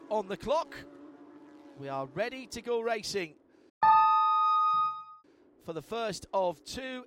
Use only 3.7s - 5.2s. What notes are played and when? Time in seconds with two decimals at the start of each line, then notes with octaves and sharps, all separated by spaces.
3.83 A5 D#6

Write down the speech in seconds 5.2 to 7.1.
for the first of two